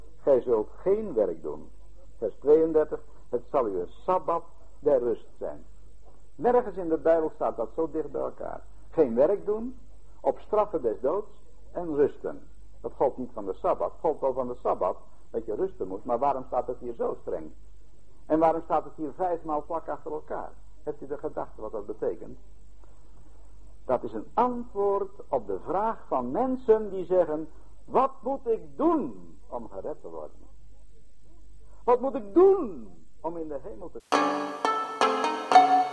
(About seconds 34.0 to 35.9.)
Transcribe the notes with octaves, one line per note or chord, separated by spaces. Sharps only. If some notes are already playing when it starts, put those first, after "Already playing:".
D3 G3 C#4
A4
A3 C4 G#4
D#4
C#3 A4 F#5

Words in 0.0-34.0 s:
Gij zult geen werk doen. Vers 32. Het zal u sabbat der rust zijn. Nergens in de Bijbel staat dat zo dicht bij elkaar. Geen werk doen, op straffen des doods en rusten. Dat gold niet van de Sabbat, gold wel van de Sabbat dat je rusten moest. Maar waarom staat het hier zo streng? En waarom staat het hier vijfmaal vlak achter elkaar? Hebt u de gedachte wat dat betekent? Dat is een antwoord op de vraag van mensen die zeggen, wat moet ik doen om gered te worden? Wat moet ik doen om in de hemel te